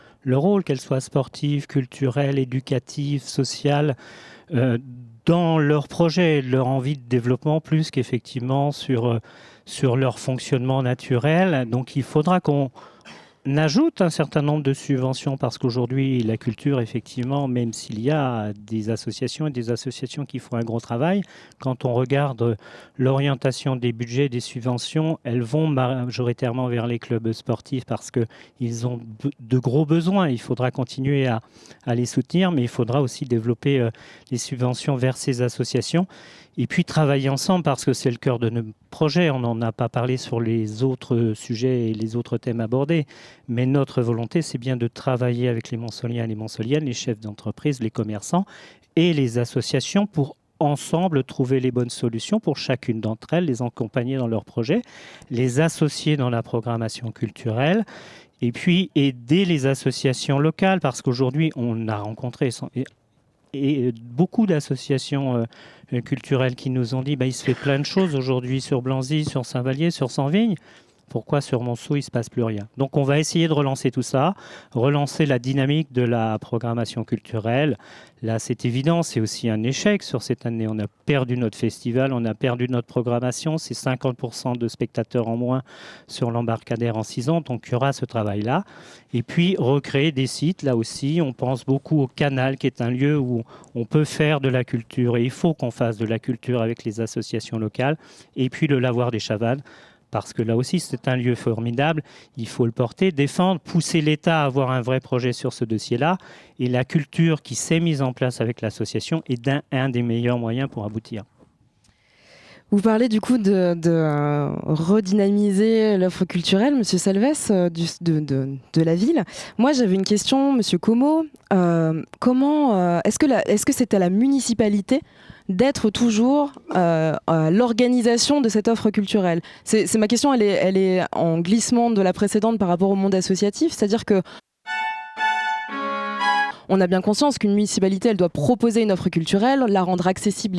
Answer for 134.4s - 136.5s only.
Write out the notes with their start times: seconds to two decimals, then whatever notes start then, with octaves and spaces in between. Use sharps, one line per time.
134.66 F#5 A5
135.18 F#5 A5
135.69 G#3 C#4
136.20 G#5 B5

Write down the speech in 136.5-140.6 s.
on a bien conscience qu'une municipalité, elle doit proposer une offre culturelle, la rendre accessible